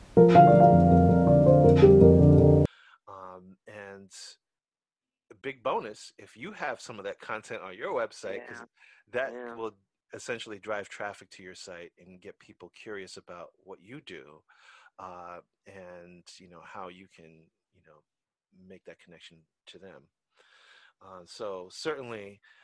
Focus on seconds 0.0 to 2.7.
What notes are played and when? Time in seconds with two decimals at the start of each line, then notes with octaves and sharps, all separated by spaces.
0.17 F3 A#4
0.35 D3 F5
0.47 D5
0.54 F3
0.60 F5
0.72 F2
0.91 F2
1.08 F2
1.27 D3 D5
1.46 D3 C5
1.64 F2 A#4
1.82 G3 G4
2.01 F2 A#4
2.19 D3
2.38 D3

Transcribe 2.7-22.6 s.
um, and a big bonus if you have some of that content on your website because Yeah. that Yeah. will essentially drive traffic to your site and get people curious about what you do uh, and you know how you can you know make that connection to them uh, so certainly